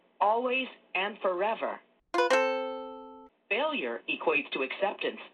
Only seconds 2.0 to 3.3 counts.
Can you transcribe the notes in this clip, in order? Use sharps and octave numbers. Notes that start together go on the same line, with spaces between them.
F4 B4
C4 A4